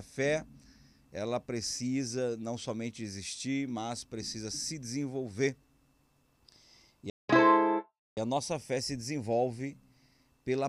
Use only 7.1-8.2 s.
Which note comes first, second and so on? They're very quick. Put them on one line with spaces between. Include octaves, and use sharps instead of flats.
G#3 E4 C5 A4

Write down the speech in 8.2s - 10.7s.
a nossa fé se desenvolve pela